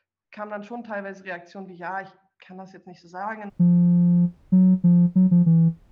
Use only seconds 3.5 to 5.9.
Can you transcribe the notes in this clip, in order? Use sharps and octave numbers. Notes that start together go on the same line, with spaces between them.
F3
F#3
F3
F#3
F3
E3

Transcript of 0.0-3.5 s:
kam dann schon teilweise Reaktionen wie, ja, ich kann das jetzt nicht so sagen in